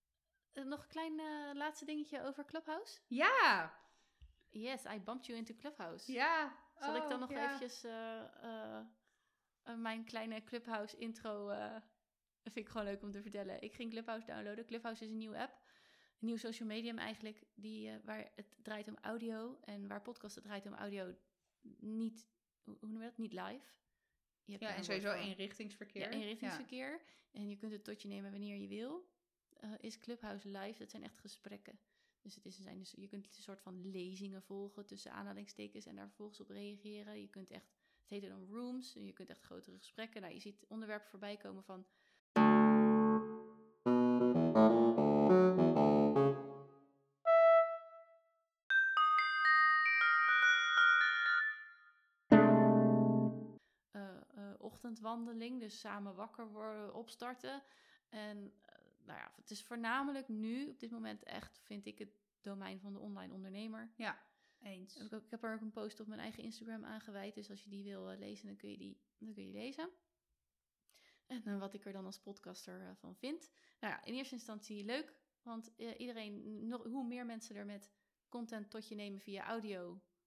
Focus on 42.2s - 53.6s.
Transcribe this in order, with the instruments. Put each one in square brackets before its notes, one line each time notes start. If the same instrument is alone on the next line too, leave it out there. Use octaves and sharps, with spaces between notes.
[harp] D2
[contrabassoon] B2
B2
E2
A2
A#2
D2
F#3
E2
D2
C#3
[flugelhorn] E5
[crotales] G6
D#6
C7
A#6
D7
F6
F#6
F#6
F6
A6
A6
[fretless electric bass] C3 G#3 A3 D4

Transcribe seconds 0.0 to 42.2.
Eh, nog een klein eh, laatste dingetje over Clubhouse. Ja! Yes, I bumped you into Clubhouse. Ja! Zal ik Oh, dan nog ja. eventjes eh, eh, eh, mijn kleine Clubhouse intro... vind ik gewoon leuk om te vertellen. Ik ging Clubhouse downloaden. Clubhouse is een nieuwe app. Een nieuw social medium eigenlijk. Die, eh, waar het draait om audio. En waar podcast het draait om audio niet... Hoe noem je dat? Niet live. Je hebt Ja, en sowieso eenrichtingsverkeer. Ja, eenrichtingsverkeer. En je kunt het tot je nemen wanneer je wil. Eh, is Clubhouse live? Dat zijn echt gesprekken. Dus, het is, zijn dus je kunt een soort van lezingen volgen tussen aanhalingstekens en daar vervolgens op reageren. Je kunt echt, het heet dan rooms, je kunt echt grotere gesprekken. Nou, je ziet onderwerpen voorbij komen van